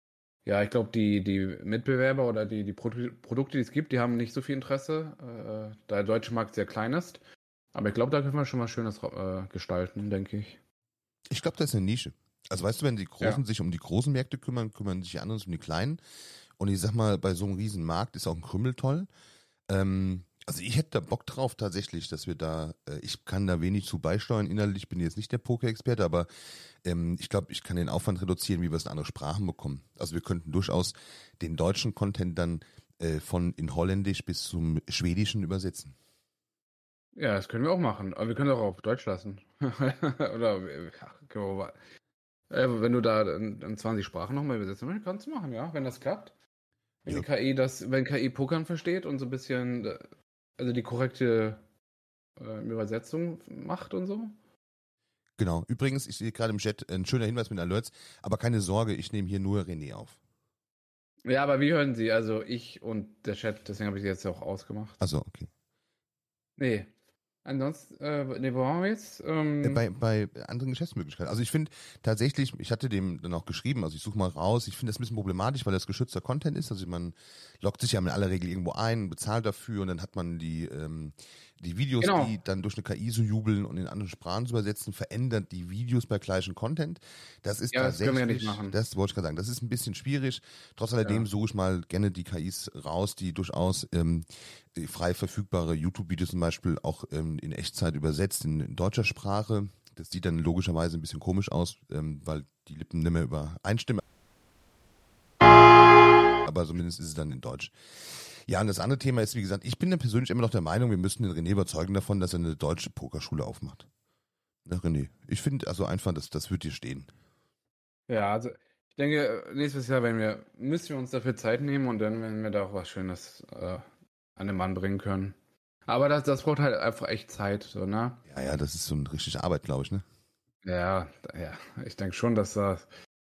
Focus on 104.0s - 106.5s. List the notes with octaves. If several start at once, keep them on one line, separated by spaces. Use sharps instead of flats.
A#1 F4 G#4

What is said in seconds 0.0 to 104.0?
ja, ich glaube, die, die Mitbewerber oder die, die Produ Produkte, die es gibt, die haben nicht so viel Interesse, äh, da der deutsche Markt sehr klein ist. Aber ich glaube, da können wir schon mal Schönes äh, gestalten, denke ich. Ich glaube, das ist eine Nische. Also weißt du, wenn die Großen Ja. sich um die großen Märkte kümmern, kümmern sich die anderen um die kleinen. Und ich sag mal, bei so einem riesen Markt ist auch ein Krümmel toll. Ähm, also ich hätte da Bock drauf tatsächlich, dass wir da, äh, ich kann da wenig zu beisteuern innerlich, bin jetzt nicht der Poker-Experte, aber ähm, ich glaube, ich kann den Aufwand reduzieren, wie wir es in andere Sprachen bekommen. Also wir könnten durchaus den deutschen Content dann äh, von in Holländisch bis zum Schwedischen übersetzen. Ja, das können wir auch machen. Aber wir können auch auf Deutsch lassen. Oder ja, können wir. Äh, wenn du da in, in 20 Sprachen nochmal übersetzen willst, kannst du machen, ja, wenn das klappt. Wenn Ja. die KI das, wenn KI Pokern versteht und so ein bisschen, äh, also die korrekte äh, Übersetzung macht und so. Genau. Übrigens, ich sehe gerade im Chat ein schöner Hinweis mit Alerts, aber keine Sorge, ich nehme hier nur René auf. Ja, aber wie hören Sie? Also ich und der Chat, deswegen habe ich sie jetzt auch ausgemacht. Also okay. Nee. Ansonsten, äh, nee, wo waren wir jetzt? Ähm, Äh, Bei, bei anderen Geschäftsmöglichkeiten. Also ich finde tatsächlich, ich hatte dem dann auch geschrieben, also ich suche mal raus, ich finde das ein bisschen problematisch, weil das geschützter Content ist. Also man loggt sich ja in aller Regel irgendwo ein, bezahlt dafür und dann hat man die, ähm, die Videos, Genau. die dann durch eine KI so jubeln und in andere Sprachen zu übersetzen, verändert die Videos bei gleichen Content. Das ist Ja, das können tatsächlich, wir ja nicht machen. das wollte ich gerade sagen, das ist ein bisschen schwierig. Trotz alledem Ja. suche ich mal gerne die KIs raus, die durchaus ähm, die frei verfügbare YouTube-Videos zum Beispiel auch ähm, in Echtzeit übersetzt in, in deutscher Sprache. Das sieht dann logischerweise ein bisschen komisch aus, ähm, weil die Lippen nicht mehr übereinstimmen,